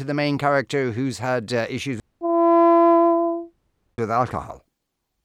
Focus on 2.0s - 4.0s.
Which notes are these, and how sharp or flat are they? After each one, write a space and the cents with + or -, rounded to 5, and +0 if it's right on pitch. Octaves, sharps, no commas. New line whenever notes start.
E4 +40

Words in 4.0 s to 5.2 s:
with alcohol.